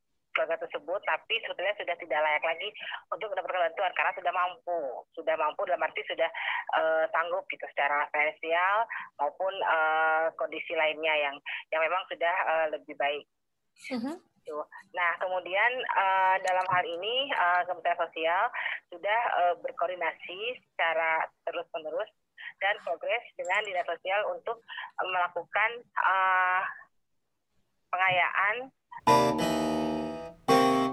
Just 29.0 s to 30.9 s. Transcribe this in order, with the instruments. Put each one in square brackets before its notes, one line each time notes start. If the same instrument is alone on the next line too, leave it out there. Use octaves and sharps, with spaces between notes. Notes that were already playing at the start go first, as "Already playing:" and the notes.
[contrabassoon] D#2 [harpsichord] C3 A#3 D4 [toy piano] A5 B5
[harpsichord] E3 D#4
[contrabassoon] C3 [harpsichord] D#3 A#3 C4 [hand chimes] G5 C#6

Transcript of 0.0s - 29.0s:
keluarga tersebut tapi sebetulnya sudah tidak layak lagi untuk mendapatkan bantuan karena sudah mampu. Sudah mampu dalam arti sudah uh, sanggup gitu secara finansial maupun uh, kondisi lainnya yang yang memang sudah uh, lebih baik. Uh -huh gitu. Nah, kemudian uh, dalam hal ini uh, Kementerian Sosial sudah uh, berkoordinasi secara terus-menerus dan progres dengan Dinas Sosial untuk uh, melakukan uh, pengayaan